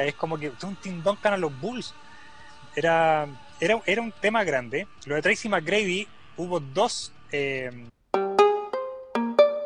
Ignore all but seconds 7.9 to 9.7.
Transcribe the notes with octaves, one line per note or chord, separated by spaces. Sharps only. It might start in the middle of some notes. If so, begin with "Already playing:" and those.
G3
G#4
C5
A#3
D5